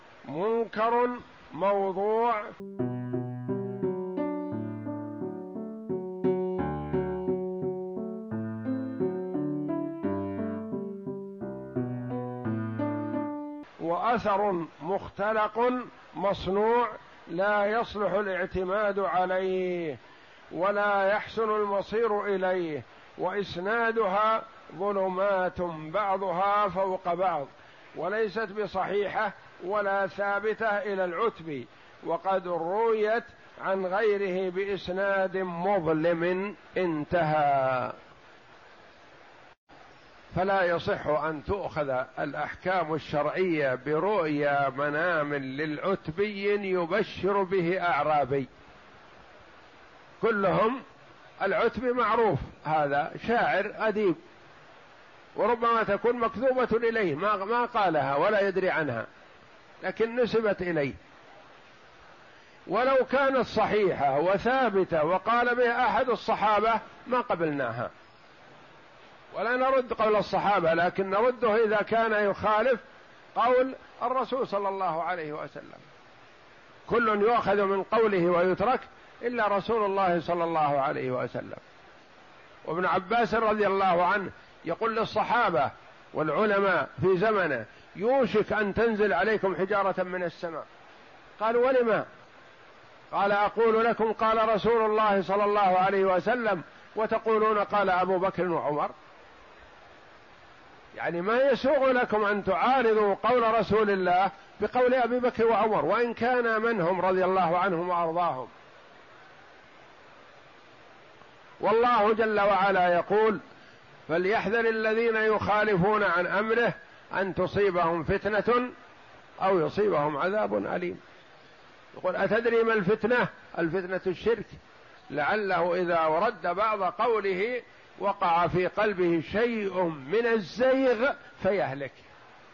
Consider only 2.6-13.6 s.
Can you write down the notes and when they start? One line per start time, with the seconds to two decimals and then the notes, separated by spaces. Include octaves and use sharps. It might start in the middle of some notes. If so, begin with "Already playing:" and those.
Already playing: G3
2.79 B2
3.13 B2
3.48 G3
3.82 F#3
4.17 D4
4.52 A2
4.86 D4
5.21 F#3
5.55 A3
5.89 F#3
6.24 F#3
6.58 D2
6.93 F#3
7.28 F#3
7.62 F#3
7.96 A3
8.31 A2
8.65 C4
9.00 F#3
9.34 D3
9.68 E4
10.03 G2
10.38 A3
10.72 G3
11.06 G3
11.41 C2
11.76 B2
12.10 B3
12.45 A2
12.79 D4
13.13 D4